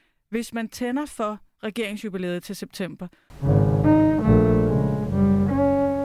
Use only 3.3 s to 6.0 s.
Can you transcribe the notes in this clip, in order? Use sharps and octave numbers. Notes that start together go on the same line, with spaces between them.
G#1 C#3
D#4
A#1 A3
C#3 G#3
F#1 G3
C#4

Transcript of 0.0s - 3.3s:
hvis man tænder for regeringsjubilæet til september,